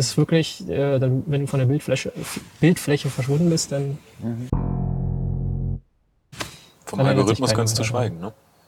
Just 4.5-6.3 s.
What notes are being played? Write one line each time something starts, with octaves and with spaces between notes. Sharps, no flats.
F1 F#2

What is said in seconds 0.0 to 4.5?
ist wirklich, äh, dann, wenn du von der Bildfläche, Bildfläche verschwunden bist, dann